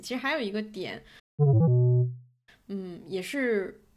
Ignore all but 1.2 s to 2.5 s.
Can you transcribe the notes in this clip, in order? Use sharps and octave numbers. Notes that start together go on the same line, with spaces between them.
D3
C#3
A2
E3
B2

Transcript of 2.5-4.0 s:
嗯，也是